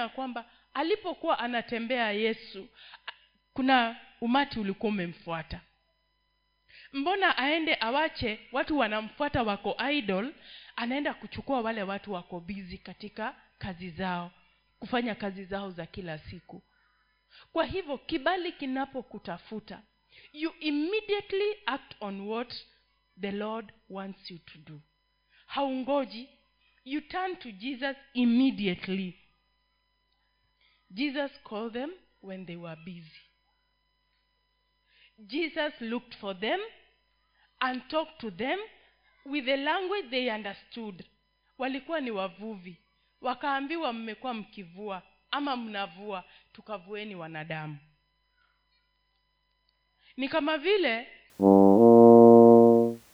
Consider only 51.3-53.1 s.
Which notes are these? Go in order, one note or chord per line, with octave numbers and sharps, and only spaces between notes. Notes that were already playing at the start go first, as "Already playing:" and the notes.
G2
A#2